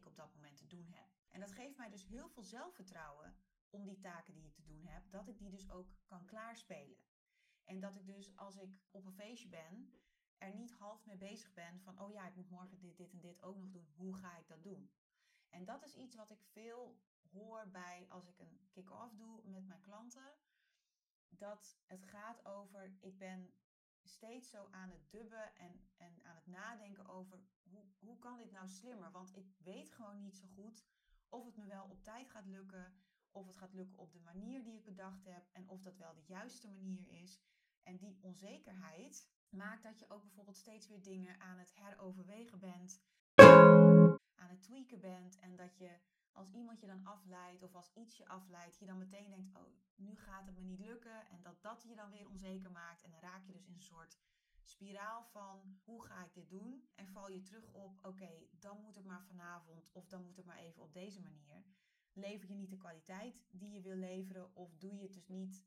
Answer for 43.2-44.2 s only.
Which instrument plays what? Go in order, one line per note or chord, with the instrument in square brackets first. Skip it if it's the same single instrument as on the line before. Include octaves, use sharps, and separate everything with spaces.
[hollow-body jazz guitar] E3 G#3 A#3 C#4 C5 C#5